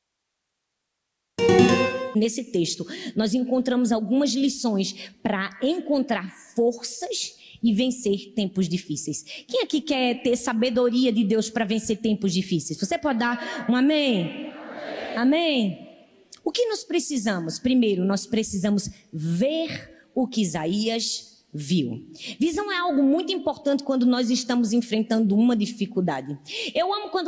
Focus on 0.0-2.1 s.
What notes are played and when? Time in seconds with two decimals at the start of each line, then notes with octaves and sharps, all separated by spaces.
1.38 A#4
1.49 F#4
1.59 B3
1.69 C5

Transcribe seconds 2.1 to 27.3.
nesse texto, nós encontramos algumas lições para encontrar forças e vencer tempos difíceis. Quem aqui quer ter sabedoria de Deus para vencer tempos difíceis? Você pode dar um amém? Amém. amém? O que nós precisamos? Primeiro, nós precisamos ver o que Isaías viu. Visão é algo muito importante quando nós estamos enfrentando uma dificuldade. Eu amo quando